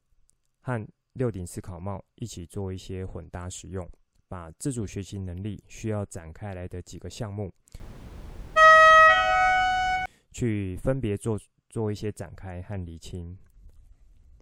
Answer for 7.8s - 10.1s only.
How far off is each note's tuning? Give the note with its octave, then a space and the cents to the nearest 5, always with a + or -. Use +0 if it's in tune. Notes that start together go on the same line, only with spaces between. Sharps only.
D#5 +40
F#5 +5